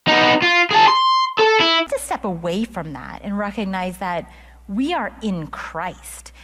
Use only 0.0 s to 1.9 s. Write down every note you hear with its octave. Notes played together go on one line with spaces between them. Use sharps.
B3 D#4
F4
G#4 A5
C6
A4
E4